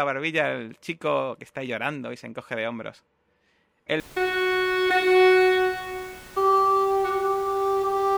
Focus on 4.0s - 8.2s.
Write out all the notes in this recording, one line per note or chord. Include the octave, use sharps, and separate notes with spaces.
F#4
F#4
G4
F#4
G4
G4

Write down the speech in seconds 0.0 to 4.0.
barbilla al chico que está llorando y se encoge de hombros. Él